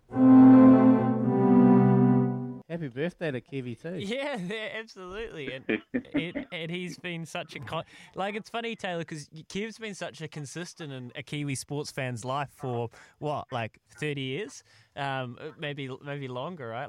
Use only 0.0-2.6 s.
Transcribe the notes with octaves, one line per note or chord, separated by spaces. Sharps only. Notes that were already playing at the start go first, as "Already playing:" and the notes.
B2 A3 C4
C3 G3 B3